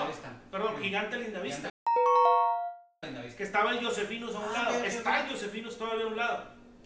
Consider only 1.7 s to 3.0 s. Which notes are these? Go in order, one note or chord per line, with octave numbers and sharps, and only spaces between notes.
A#5
B4
C#6
A#5
F5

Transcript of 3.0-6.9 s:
Lindavista. Que estaba el Josefinos a un Ah, lado. Está el Josefinos todavía a un lado.